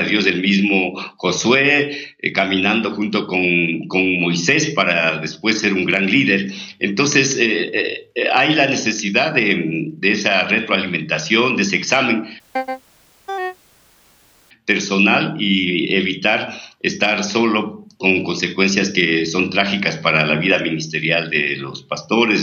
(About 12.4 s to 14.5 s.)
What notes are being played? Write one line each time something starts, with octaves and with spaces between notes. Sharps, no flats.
C4
C4
G4
F#4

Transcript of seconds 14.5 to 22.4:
personal y evitar estar solo con consecuencias que son trágicas para la vida ministerial de los pastores